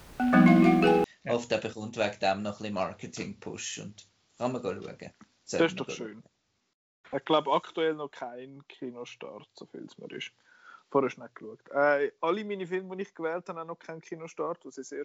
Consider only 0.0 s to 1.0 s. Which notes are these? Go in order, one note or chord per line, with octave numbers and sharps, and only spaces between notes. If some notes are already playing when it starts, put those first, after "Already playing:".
B3
F3 G3 A#3 B3 D#4
E4 F5
F#4 F5 F#5
G#4 B4 G5 G#5